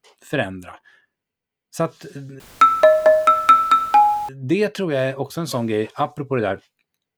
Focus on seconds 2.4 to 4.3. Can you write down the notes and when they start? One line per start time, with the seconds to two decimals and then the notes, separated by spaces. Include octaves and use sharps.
2.61 E6
2.83 D#5
3.06 D#5
3.27 E6
3.49 E6
3.71 E6
3.94 G#5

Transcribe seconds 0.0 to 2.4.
förändra. Så att eh,